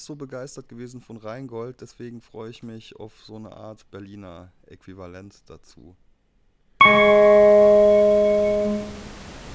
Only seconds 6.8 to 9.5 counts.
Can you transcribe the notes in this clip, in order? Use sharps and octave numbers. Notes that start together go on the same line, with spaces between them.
G#3 C#6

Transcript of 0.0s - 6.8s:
so begeistert gewesen von Rheingold, deswegen freue ich mich auf so eine Art Berliner Äquivalent dazu.